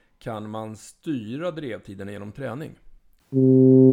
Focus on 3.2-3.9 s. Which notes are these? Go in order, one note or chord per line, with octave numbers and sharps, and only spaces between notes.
C3